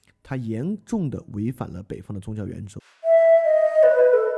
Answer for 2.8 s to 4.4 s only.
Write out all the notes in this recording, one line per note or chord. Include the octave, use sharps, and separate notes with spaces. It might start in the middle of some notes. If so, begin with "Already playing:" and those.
E5
D#5
B4
A4